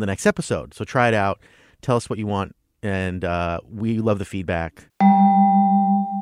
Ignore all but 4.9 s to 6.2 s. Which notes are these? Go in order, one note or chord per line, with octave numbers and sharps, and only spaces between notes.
G3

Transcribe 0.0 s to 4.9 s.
the next episode. So try it out. Tell us what you want. And uh, we love the feedback.